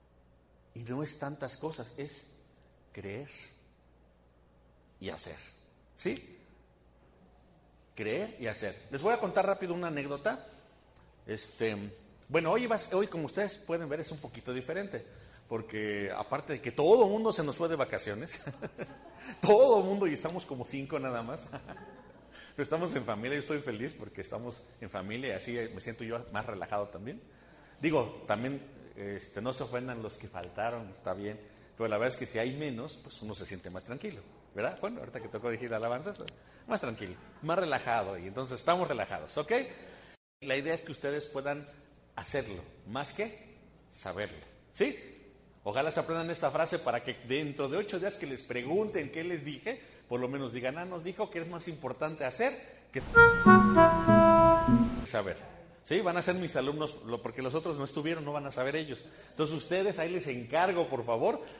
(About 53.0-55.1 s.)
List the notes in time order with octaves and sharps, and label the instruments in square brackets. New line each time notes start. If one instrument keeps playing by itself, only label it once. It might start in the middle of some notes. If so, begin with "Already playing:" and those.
[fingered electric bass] A#1 [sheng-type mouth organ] A#4
[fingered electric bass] A#2 G#3 [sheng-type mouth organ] F#4
[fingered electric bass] A#1 [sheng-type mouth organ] E4
[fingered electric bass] A#2 G#3 [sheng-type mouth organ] E4
[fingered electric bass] B1
B2 A#3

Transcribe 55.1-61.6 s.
saber. ¿Sí? Van a ser mis alumnos, porque los otros no estuvieron, no van a saber ellos. Entonces ustedes ahí les encargo, por favor,